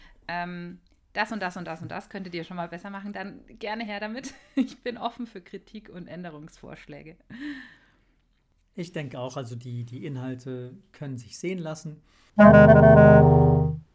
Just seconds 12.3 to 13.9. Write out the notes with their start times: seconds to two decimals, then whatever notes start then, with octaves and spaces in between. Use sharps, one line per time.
12.38 E2 C3 D#3 G#3
12.45 A3
12.52 G#3
12.67 A3
12.74 G#3
12.82 A3
12.95 G#3